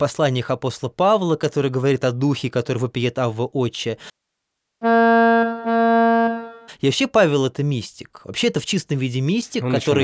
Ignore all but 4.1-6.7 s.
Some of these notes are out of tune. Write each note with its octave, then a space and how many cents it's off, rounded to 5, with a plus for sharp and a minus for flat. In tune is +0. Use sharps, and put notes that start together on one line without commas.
A#3 -20
A#3 -25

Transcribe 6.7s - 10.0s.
И вообще Павел– это мистик. Вообще это в чистом виде мистик, Он который...